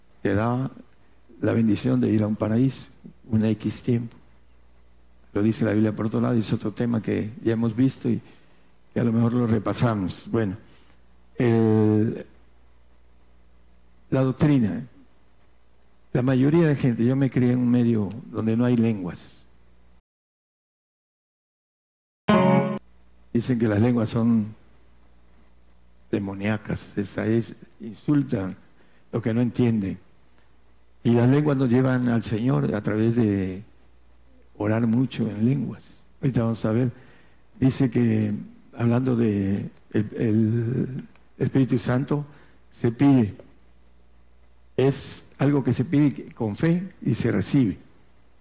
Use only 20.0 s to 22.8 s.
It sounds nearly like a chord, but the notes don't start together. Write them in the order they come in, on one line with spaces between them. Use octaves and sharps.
G#3 F#3 C#3